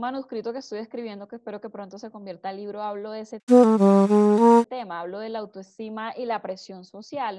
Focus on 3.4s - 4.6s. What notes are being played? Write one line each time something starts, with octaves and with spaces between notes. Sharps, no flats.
B3
A3
G3
G#3
A#3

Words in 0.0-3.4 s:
manuscrito que estoy escribiendo, que espero que pronto se convierta en libro, hablo de ese